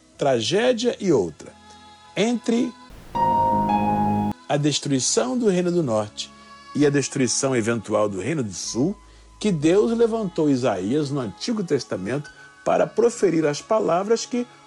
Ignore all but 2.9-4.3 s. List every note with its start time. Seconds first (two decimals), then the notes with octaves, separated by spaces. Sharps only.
3.15 G#1 A#5
3.32 G#1
3.51 G#2
3.69 G#1 G#5
3.87 G#2
4.05 G#2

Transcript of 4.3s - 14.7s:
a destruição do Reino do Norte e a destruição eventual do Reino do Sul, que Deus levantou Isaías no Antigo Testamento para proferir as palavras que